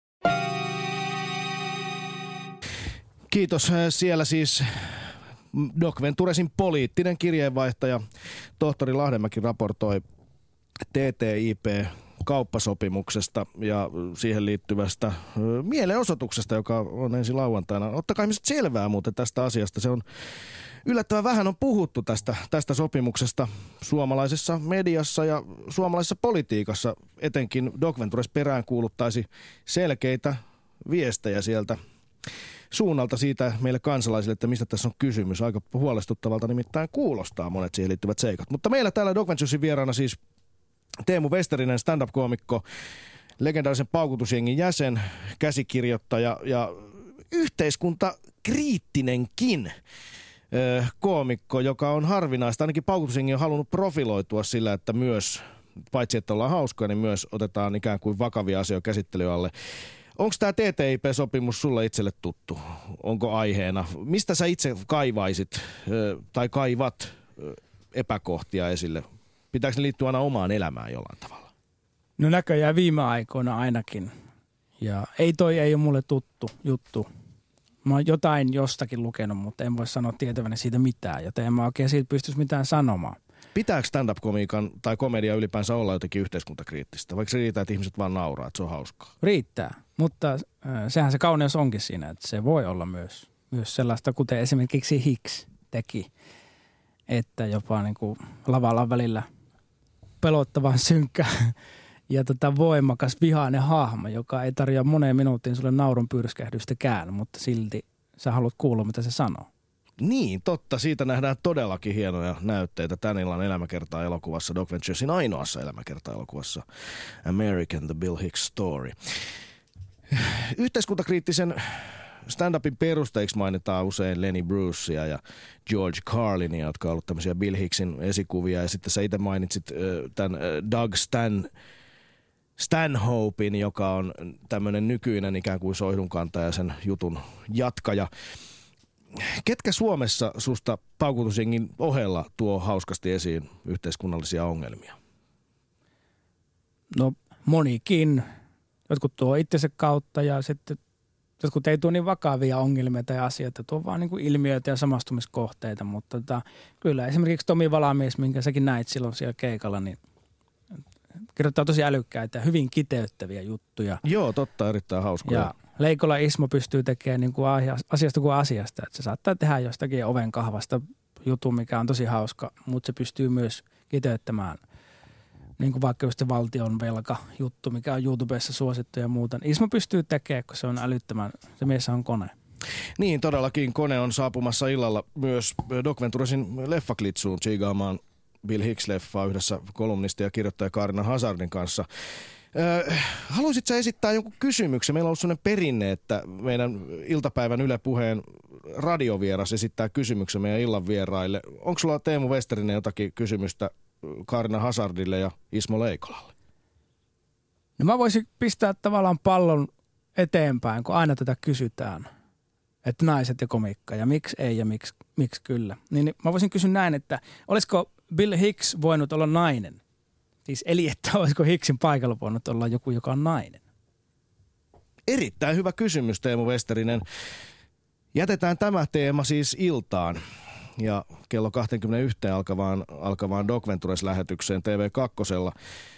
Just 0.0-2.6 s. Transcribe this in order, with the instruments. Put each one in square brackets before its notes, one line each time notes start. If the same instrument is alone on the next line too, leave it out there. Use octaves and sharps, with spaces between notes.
[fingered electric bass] C3 D#3 F#3 [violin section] F#4 G4 D#6 [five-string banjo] F5